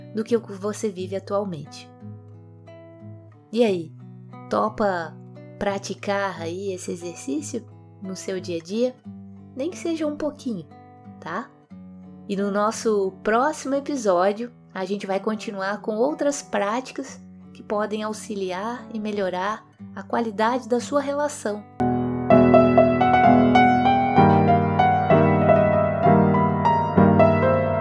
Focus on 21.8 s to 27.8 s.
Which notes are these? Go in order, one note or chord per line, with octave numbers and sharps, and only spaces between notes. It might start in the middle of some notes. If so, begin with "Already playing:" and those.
Already playing: E2 B2 G#3 F#5
E2 B2 G#3 E5
E5
E5
F#5
F#5
E2 B2 G#3 F5
F#5
G5
G2 D#3 G3 A#3 G5
F5
F#5
G2 D#3 G3 A#3 E5
D#5
E5
D#5
D#5
G2 D#3 G3 A#3 F5
B5
A#5
G2 D#3 G3 A#3
E5
C5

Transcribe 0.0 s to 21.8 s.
do que o que você vive atualmente. E aí, topa praticar aí esse exercício no seu dia a dia? Nem que seja um pouquinho, tá? E no nosso próximo episódio, a gente vai continuar com outras práticas que podem auxiliar e melhorar a qualidade da sua relação